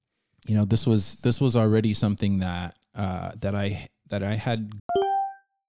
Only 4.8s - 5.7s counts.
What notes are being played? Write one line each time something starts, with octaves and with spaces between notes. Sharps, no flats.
F5
G4
G5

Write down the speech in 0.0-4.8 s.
you know this was this was already something that uh that i that i had